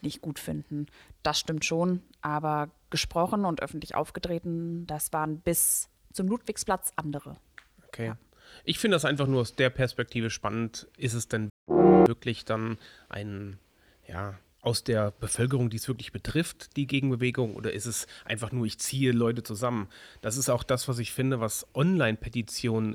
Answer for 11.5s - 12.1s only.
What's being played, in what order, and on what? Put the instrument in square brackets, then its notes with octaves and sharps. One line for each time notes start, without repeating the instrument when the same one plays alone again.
[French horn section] D#2 D#3 F#3 F4